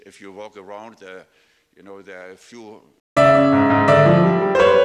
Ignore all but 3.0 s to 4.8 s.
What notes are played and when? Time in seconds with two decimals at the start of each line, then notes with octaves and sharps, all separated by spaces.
3.16 C#3 D5 E5
3.35 C#4
3.52 G#2
3.70 G#2
3.88 D3 D5 E5
4.06 F3
4.23 G3
4.42 G3
4.55 C5
4.59 G3 B4 C#5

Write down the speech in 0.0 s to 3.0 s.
If you walk around, there, you know, there are a few,